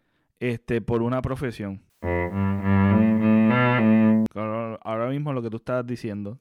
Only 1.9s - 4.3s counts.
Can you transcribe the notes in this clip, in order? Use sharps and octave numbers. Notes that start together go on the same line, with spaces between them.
F2
G2
G2
A2
A2
B2
A2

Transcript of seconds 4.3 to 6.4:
Ahora mismo lo que tú estás diciendo.